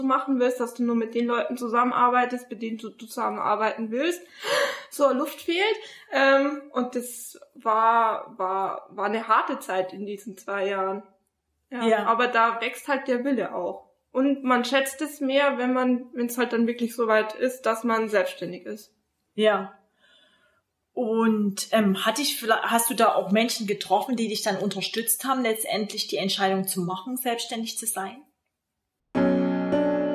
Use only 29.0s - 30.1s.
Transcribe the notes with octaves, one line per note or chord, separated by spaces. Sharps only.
B1 B2 F#3 C#4
D4